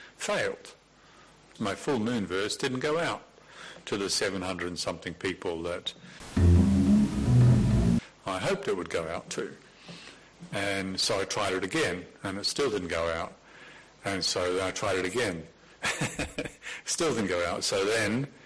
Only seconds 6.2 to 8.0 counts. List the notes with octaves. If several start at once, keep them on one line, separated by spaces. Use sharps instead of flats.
F2
G3
C#2
G#3
D#4
C#2
B2
F1
G#1
A#1
A#2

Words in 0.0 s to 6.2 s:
failed. My full moon verse didn't go out to the 700 and something people that